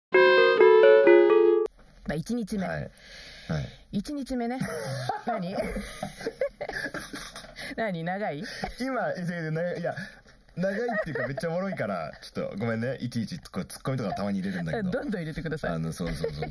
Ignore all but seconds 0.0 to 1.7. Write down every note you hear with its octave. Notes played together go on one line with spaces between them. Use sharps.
F#4 C5
A#4
F#4 A4
C#5
F4 G#4
A4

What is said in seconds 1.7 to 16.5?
まあ、1日目。はい。はい。1日目ね。何？何？長い？今いや長いっていうかめっちゃおもろいから ちょっとごめんね。いちいちこうツッコミとかたまに入れるんだけど。どんどん入れてください。あのそうそうそう。